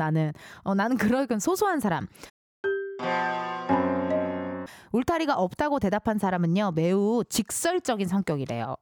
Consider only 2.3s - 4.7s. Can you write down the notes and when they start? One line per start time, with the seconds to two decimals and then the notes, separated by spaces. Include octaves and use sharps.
2.64 G4 G6
2.99 B2 F3
3.69 F#2 C4 G#5 A5 B5
4.10 D#5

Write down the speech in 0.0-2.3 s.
나는 어 나는 그런 소소한 사람.